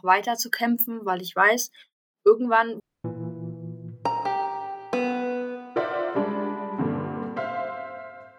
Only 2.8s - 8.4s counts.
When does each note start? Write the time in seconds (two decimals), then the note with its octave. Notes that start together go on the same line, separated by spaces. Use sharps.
3.04 A#2 E3
4.05 A#5
4.25 G4
4.93 B3
5.76 F4 A#4 C5 D5 E5 F#5
6.15 G3 G#3 D4
6.78 G2 A#2 D3 C4
7.36 C5 E5 F5